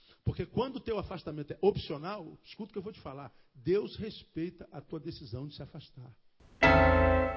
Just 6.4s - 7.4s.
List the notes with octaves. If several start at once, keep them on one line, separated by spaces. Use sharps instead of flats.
A1 E2 D#3 C4 C#4 A4 E5